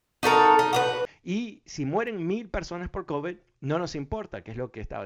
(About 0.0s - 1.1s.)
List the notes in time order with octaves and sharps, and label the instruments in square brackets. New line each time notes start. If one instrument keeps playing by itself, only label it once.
[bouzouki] D#4 F#4 A4 A#4
D#4
F#4 G4 B4